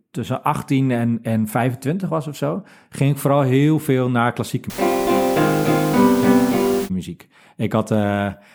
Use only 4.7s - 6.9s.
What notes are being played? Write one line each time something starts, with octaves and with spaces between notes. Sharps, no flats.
G3 C4 F4
G3 C4 F4
D#3 G#3 C4 F4
D#3 G#3 C4 F4
C3 G3 B3
C3 G3 B3
G3 B3 F4